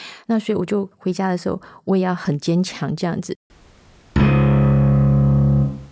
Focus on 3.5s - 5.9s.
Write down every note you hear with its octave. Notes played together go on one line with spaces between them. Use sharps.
C#2 G#2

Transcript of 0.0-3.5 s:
那所以我就回家的时候，我也要很坚强这样子。